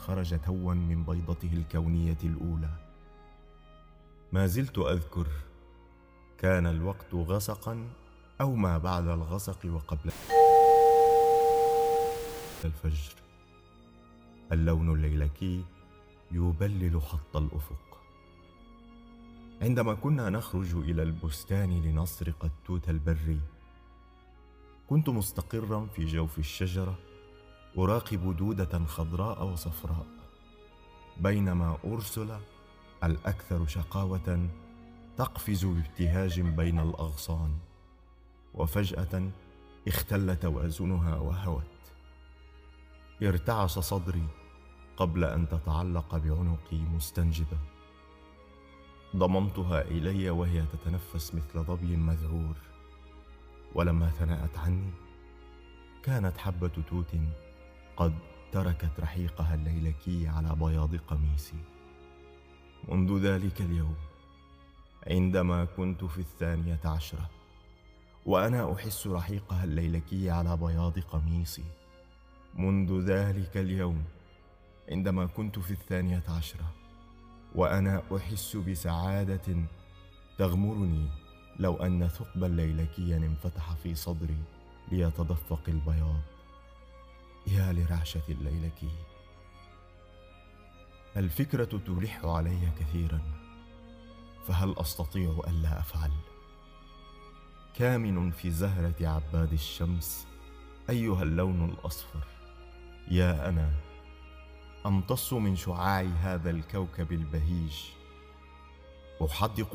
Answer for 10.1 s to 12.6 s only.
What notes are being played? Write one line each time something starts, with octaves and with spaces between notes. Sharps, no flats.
A#4 G5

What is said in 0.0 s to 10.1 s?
خرج توا من بيضته الكونية الأولى. ما زلت أذكر كان الوقت غسقا أو ما بعد الغسق وقبل